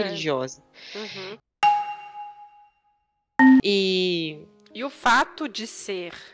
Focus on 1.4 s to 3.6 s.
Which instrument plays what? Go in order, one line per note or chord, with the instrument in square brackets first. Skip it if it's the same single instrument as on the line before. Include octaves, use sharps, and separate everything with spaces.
[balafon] G#5
C4